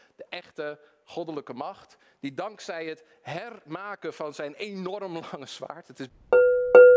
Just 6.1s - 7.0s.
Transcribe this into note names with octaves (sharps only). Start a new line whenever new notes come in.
B4
B4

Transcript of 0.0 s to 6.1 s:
de echte goddelijke macht, die dankzij het hermaken van zijn enorm lange zwaard, het is